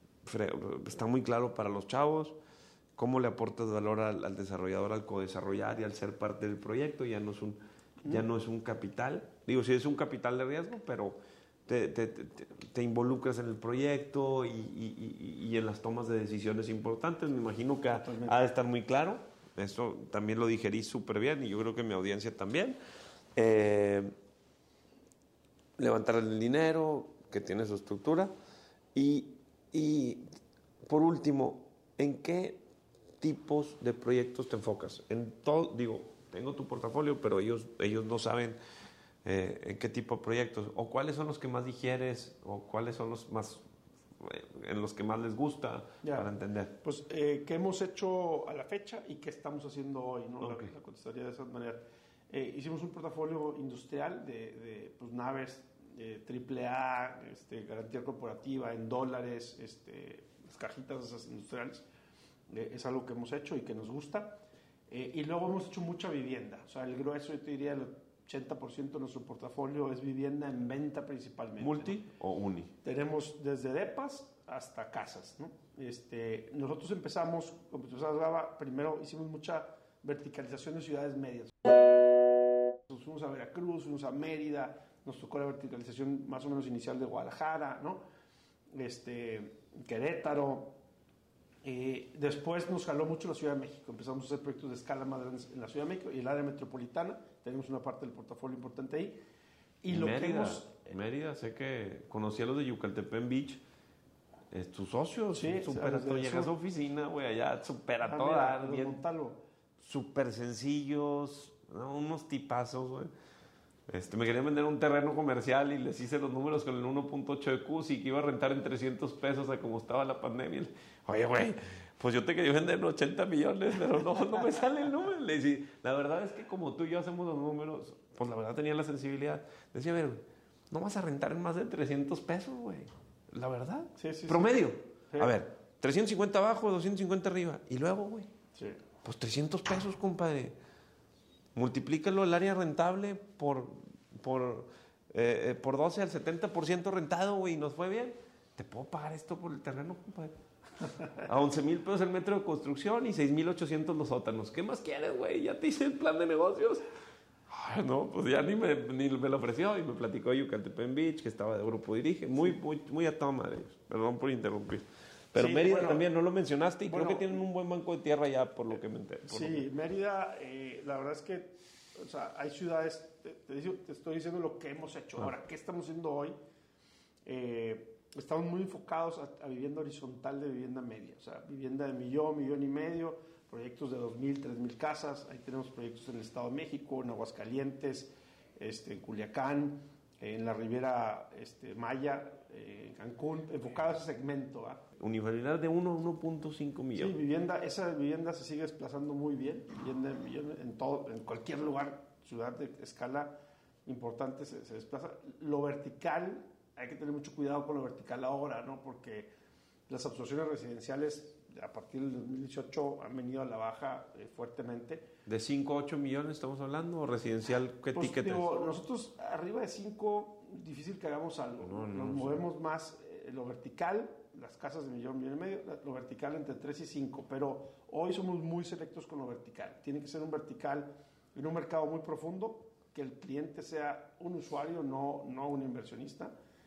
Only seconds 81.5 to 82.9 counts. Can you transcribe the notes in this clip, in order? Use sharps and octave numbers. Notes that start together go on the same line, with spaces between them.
B3 F#4 D#5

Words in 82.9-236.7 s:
Nos fuimos a Veracruz, fuimos a Mérida, nos tocó la verticalización más o menos inicial de Guadalajara, ¿no? este, Querétaro. Eh, después nos jaló mucho la Ciudad de México. Empezamos a hacer proyectos de escala más grandes en la Ciudad de México y el área metropolitana. Tenemos una parte del portafolio importante ahí. Y lo que Mérida, hemos Mérida, sé que conocí a los de Yucaltepén Beach. Es tu socio, Sí, super Llegas a sur. oficina, güey, allá super a Ah, todo mira, súper sencillos, ¿no? unos tipazos, güey. Este, me querían vender un terreno comercial y les hice los números con el 1.8 de CUS y que iba a rentar en 300 pesos a como estaba la pandemia. Oye, güey, pues yo te quería vender en 80 millones, pero no, no me sale el número. Le decía, la verdad es que como tú y yo hacemos los números, pues la verdad tenía la sensibilidad. Decía, a ver, no vas a rentar en más de 300 pesos, güey. La verdad. Sí, sí, sí. Promedio. Sí. A ver, 350 abajo, 250 arriba. Y luego, güey, Sí. Pues 300 pesos, compadre. Multiplícalo el área rentable por, por, eh, eh, por 12 al 70% rentado, güey, y nos fue bien. Te puedo pagar esto por el terreno, compadre. A 11 mil pesos el metro de construcción y 6 mil 800 los sótanos. ¿Qué más quieres, güey? Ya te hice el plan de negocios. Ay, no, pues ya ni me, ni me lo ofreció y me platicó Yucatepén Beach, que estaba de grupo dirige. Muy, muy, muy a toda madre. Perdón por interrumpir. Pero Sí, Mérida bueno, también, no lo mencionaste y bueno, creo que tienen un buen banco de tierra ya, por lo que me enteré. Sí, Mérida, eh, la verdad es que, o sea, hay ciudades, te, te estoy diciendo lo que hemos hecho. Ah. Ahora, ¿qué estamos haciendo hoy? Eh, estamos muy enfocados a, a vivienda horizontal de vivienda media, o sea, vivienda de millón, millón y medio, proyectos de 2.000, 3.000 casas. Ahí tenemos proyectos en el Estado de México, en Aguascalientes, este, en Culiacán, en la Riviera este, Maya, eh, en Cancún, enfocados a ese segmento. ¿ah? Universidad de 1 a 1.5 Sí, millones. vivienda, esa vivienda se sigue desplazando muy bien, vivienda en, vivienda en todo, en cualquier lugar, ciudad de escala importante se, se desplaza. Lo vertical, hay que tener mucho cuidado con lo vertical ahora, ¿no? Porque las absorciones residenciales a partir del 2018 han venido a la baja eh, fuertemente. ¿De 5 a 8 millones estamos hablando o residencial? ¿Qué Pues, ticket es? digo, nosotros arriba de 5, difícil que hagamos algo. No, no, Nos movemos más eh, lo vertical, las casas de millón, millón y medio, lo vertical entre 3 y 5, pero hoy somos muy selectos con lo vertical. Tiene que ser un vertical en un mercado muy profundo, que el cliente sea un usuario, no, no un inversionista,